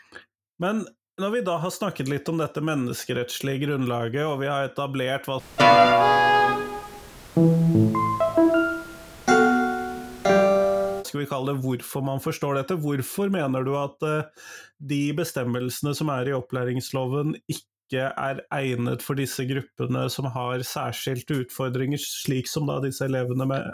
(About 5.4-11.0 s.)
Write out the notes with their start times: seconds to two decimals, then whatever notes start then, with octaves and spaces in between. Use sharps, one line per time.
5.60 B2 B3 D5 F5
6.00 G#4
7.37 E3
7.75 A2
7.95 C6
8.20 E5
8.37 E4
8.54 F6
9.28 B3 F#4 A4 F5
10.25 G3 G4 F5